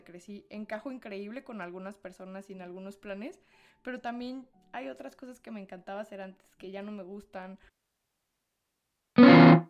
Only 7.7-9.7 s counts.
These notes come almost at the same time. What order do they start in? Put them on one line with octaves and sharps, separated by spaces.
B3 C#4 F4 E3